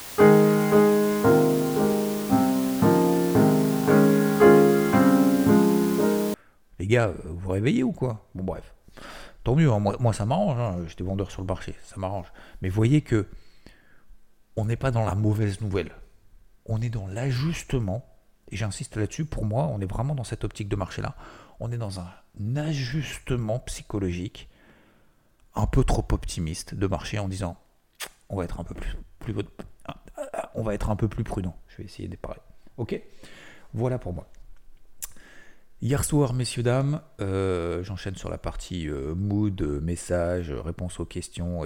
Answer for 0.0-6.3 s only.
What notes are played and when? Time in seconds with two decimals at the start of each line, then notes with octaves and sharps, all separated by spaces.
0.18 D#3 G#3 D#4 G#4
0.72 G#3 D#4 G#4
1.23 C3 D#3 A#3 F4 A#4
1.76 G#3 D#4 G4 A#4
2.29 C3 G3 C4 G4
2.82 C#3 F3 A#3 D#4 G4
3.35 C3 D#3 G#3
3.87 D#3 G#3 C#4
4.40 D#3 G#3 C#4 F4 G#4
4.93 C#3 G3 C4
5.46 C#3 F3 G#3
5.98 G#3 D#4 A#4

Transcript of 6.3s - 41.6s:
Les gars, vous vous réveillez ou quoi? Bon, bref. Tant mieux, hein. moi, ça m'arrange. Hein. J'étais vendeur sur le marché, ça m'arrange. Mais voyez que on n'est pas dans la mauvaise nouvelle. On est dans l'ajustement et j'insiste là-dessus, pour moi, on est vraiment dans cette optique de marché-là. On est dans un ajustement psychologique un peu trop optimiste de marché en disant on va être un peu plus, plus on va être un peu plus prudent. Je vais essayer d'être pareil. Ok? Voilà pour moi. Hier soir, messieurs, dames, euh, j'enchaîne sur la partie euh, mood, message, réponse aux questions